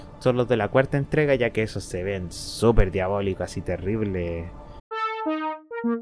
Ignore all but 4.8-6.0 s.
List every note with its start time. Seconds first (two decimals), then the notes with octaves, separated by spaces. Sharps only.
4.91 A4
5.26 D#4
5.71 A#4
5.84 A#3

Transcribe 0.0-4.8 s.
son los de la cuarta entrega, ya que esos se ven súper diabólicos, así terribles,